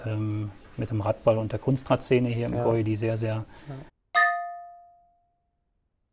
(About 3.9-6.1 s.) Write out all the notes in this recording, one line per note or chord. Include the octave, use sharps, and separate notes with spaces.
F5 D#6 A6 A#6